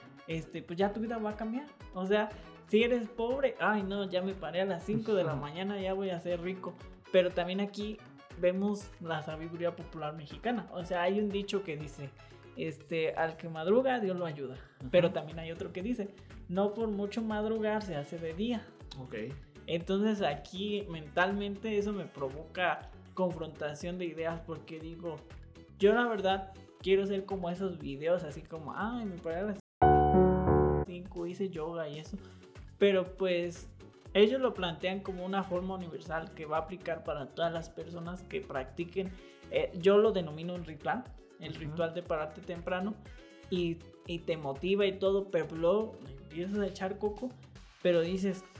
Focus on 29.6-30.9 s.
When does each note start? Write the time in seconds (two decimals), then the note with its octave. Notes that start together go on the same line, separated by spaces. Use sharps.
29.82 D2 F#5
30.14 F#3
30.47 D2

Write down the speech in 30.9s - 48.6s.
5, hice yoga y eso. Pero pues ellos lo plantean como una forma universal que va a aplicar para todas las personas que practiquen. eh, yo lo denomino un ritual, el ritual de pararte temprano y, y te motiva y todo, pero luego empiezas a echar coco, pero dices,